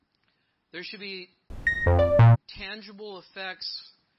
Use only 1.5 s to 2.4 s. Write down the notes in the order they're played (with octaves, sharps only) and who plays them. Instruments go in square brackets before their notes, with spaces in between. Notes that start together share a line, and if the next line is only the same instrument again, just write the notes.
[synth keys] A#6
F2
D5
A#2